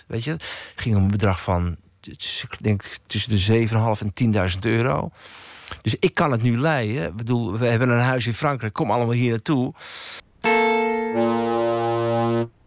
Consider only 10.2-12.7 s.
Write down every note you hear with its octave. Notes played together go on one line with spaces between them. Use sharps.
A#3 A4
A#2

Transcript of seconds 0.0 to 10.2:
Weet je, het ging om een bedrag van, ik denk, tussen de 7,5 en 10.000 euro... Dus ik kan het nu leiden. Ik bedoel, we hebben een huis in Frankrijk, kom allemaal hier naartoe.